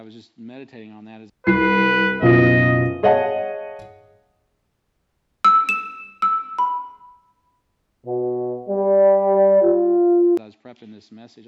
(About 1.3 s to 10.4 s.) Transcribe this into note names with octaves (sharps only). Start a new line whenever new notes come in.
C2 B4 C7
F#1 B2 F4 D#5
G#4 C#5 D#5 F5 F#5 A5
E6
E7
E6
B5
B2
G3
F4